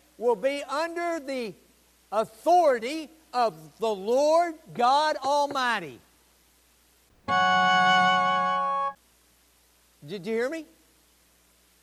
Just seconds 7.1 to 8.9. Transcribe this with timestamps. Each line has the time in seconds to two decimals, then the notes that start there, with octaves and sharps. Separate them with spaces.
7.28 F#3 C#5 F#5 G#5